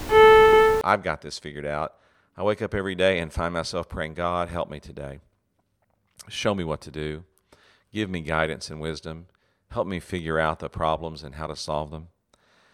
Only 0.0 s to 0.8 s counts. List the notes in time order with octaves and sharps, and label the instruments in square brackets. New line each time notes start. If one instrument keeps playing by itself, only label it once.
[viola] A4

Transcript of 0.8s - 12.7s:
I've got this figured out. I wake up every day and find myself praying, God, help me today. Show me what to do. Give me guidance and wisdom. Help me figure out the problems and how to solve them.